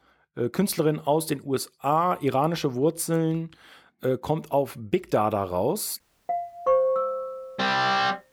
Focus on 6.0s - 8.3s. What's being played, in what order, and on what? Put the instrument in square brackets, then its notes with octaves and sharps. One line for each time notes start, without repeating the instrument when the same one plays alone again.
[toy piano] F5
C5 C#6
E6
[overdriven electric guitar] G3 C4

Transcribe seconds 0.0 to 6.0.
äh, Künstlerin aus den USA, iranische Wurzeln, äh, kommt auf Big Dada raus.